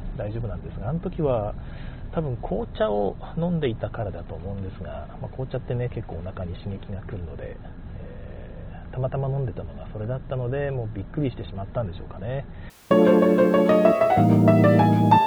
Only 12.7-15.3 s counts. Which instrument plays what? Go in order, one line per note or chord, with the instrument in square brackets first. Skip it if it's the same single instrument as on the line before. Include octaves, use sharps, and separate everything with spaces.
[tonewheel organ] F#3 A3 D4 F4 A4 [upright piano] C#5
[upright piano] C5
C#5
C5
C#5
D#5
E5
E5
F#5
[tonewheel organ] A2 E3 G3 A#3 D#4 [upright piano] F5
[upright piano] E5
D5
G#5
A5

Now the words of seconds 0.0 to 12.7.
大丈夫なんですがあの時は多分紅茶を飲んでいたからだと思うんですが、まあ、紅茶ってね結構お腹に刺激が来るのでたまたま飲んでたのがそれだったのでもうびっくりしてしまったんでしょうかね、